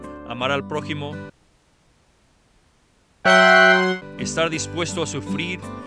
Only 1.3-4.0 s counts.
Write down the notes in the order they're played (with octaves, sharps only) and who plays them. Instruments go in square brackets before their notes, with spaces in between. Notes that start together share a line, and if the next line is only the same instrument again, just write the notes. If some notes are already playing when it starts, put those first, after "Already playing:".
[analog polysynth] F#3 F#5 C6 [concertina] E5 F#6 [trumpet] G5